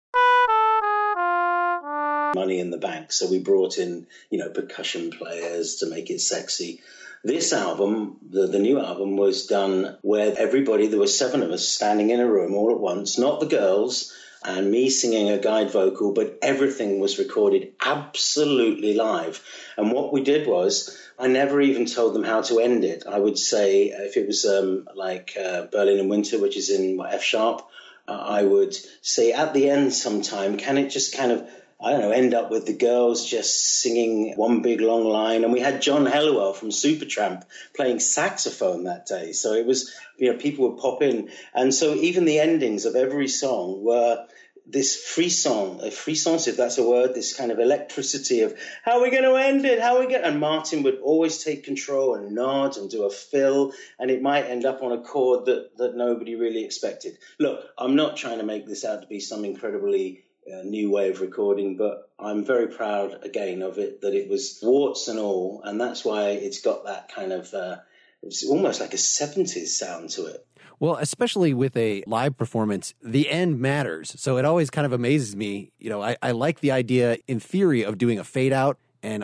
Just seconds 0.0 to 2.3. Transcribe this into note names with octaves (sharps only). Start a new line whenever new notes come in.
B4
A4
G#4
F4
D4